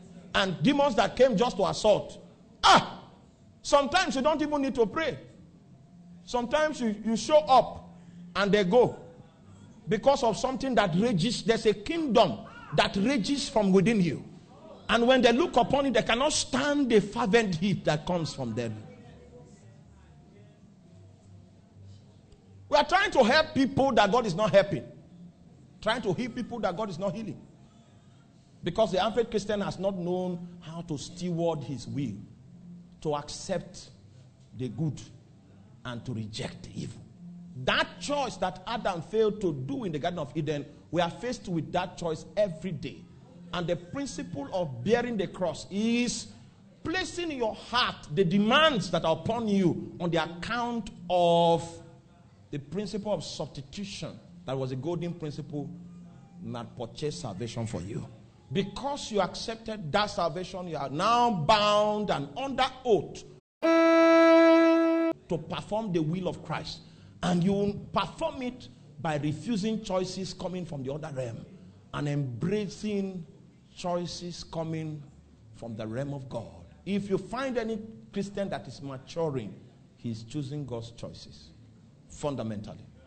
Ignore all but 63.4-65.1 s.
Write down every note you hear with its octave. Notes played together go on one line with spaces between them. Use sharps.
E4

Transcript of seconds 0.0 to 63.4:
and demons that came just to assault. Ah! Sometimes you don't even need to pray. Sometimes you, you show up and they go because of something that rages. There's a kingdom that rages from within you. And when they look upon it, they cannot stand the fervent heat that comes from them. We are trying to help people that God is not helping. Trying to heal people that God is not healing. Because the average Christian has not known how to steward his will, to accept the good and to reject the evil. That choice that Adam failed to do in the Garden of Eden, we are faced with that choice every day. And the principle of bearing the cross is placing in your heart the demands that are upon you on the account of the principle of substitution that was a golden principle that purchased salvation for you. Because you accepted that salvation, you are now bound and under oath